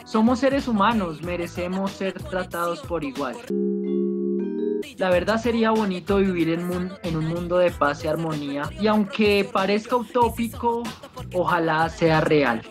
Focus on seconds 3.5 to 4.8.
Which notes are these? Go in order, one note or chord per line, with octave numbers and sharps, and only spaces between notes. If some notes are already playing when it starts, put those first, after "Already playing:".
Already playing: G3 C#4 F4 G#4
G3 C#4 F4
A#3 D#4 G4
G#4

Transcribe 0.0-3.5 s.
Somos seres humanos, merecemos ser tratados por igual.